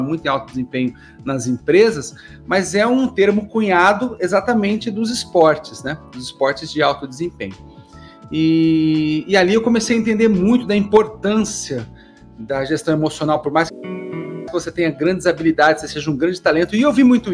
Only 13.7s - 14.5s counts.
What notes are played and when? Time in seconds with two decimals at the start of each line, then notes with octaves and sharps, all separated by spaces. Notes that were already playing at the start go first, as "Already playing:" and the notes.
Already playing: B2 G#3 D4
13.84 F#3
14.13 E3